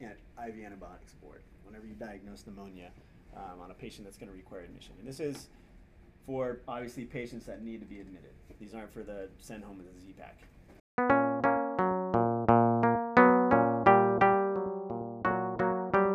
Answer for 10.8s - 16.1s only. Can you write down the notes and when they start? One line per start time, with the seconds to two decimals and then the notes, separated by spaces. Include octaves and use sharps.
10.98 B3
11.09 A#2 C#4
11.44 A#3 C#4
11.79 F#3
12.14 A#2
12.49 A#2
12.83 A#3
13.17 F#3 B3
13.51 A#2 C#4
13.86 A#2 G3 G4
14.21 G3 A#3 G4
14.56 F#3
14.90 A#2
15.25 A#2 F#3 F#4
15.59 F#3 A#3 F#4
15.94 F#3 G3 G4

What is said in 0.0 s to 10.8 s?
an IV antibiotics aboard whenever you diagnose pneumonia um, on a patient that's going to require admission. And this is for obviously patients that need to be admitted. These aren't for the send home with a Z-Pak.